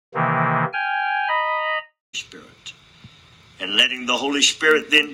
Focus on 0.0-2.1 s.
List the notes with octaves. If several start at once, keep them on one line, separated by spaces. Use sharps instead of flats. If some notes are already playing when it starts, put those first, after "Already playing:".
C3 D#3 E3 A#3
G5 G#5 F6
D#5 A#5 B5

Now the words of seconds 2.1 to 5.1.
Spirit. And letting the Holy Spirit then